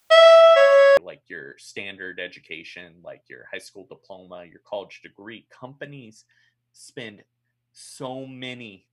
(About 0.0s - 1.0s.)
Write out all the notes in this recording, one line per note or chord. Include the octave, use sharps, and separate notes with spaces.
E5
C#5